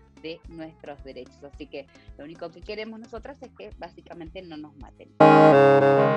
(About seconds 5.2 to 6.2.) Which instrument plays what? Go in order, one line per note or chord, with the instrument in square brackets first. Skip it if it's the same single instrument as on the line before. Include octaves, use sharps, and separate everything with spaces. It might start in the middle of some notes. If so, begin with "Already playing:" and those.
Already playing: [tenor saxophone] D#3 [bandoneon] G#3 C#4
[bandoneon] G#2 [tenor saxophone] C#3
[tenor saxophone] C#3
[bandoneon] D#3 G#3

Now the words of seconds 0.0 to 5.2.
de nuestros derechos. Así que lo único que queremos nosotras es que básicamente no nos maten.